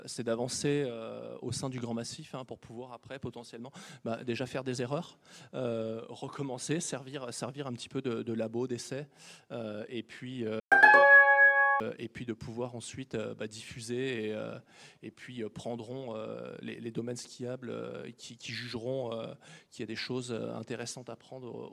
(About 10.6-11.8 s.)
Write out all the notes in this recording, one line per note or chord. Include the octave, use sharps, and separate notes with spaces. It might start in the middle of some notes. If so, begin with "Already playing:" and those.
G5
G#5
C#5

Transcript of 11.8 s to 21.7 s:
et puis de pouvoir ensuite bah, diffuser et, et puis prendront les, domaines skiables qui, jugeront qu'il y a des choses intéressantes à prendre